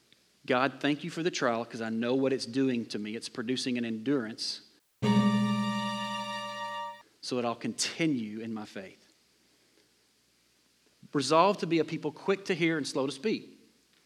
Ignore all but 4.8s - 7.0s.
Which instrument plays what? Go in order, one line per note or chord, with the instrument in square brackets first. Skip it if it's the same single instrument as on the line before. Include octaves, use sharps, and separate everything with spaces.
[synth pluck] B2 G3 G#3 [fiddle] D5 A#5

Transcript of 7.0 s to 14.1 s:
so that I'll continue in my faith. Resolve to be a people quick to hear and slow to speak.